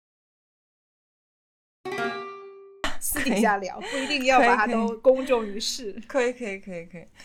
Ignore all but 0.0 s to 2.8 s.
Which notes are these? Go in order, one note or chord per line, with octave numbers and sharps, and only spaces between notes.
F#4
G4
A#3
G4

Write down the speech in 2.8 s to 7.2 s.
私底下聊，不一定要把它都公众于世。可以，可以，可以，可以。